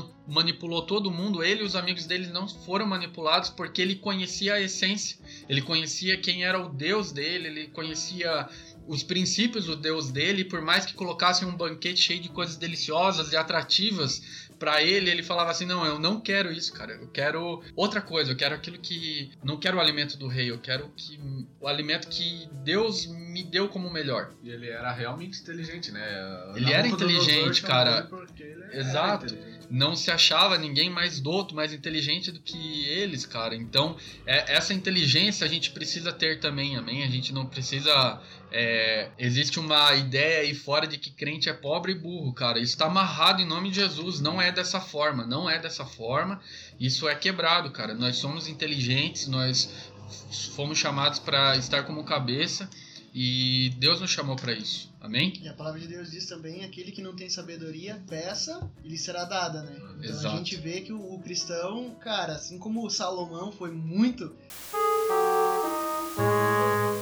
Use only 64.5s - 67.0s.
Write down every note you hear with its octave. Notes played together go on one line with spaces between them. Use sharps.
G#4 A4
F#3 G4
D#4 E4
A2 G#3 C#5
B4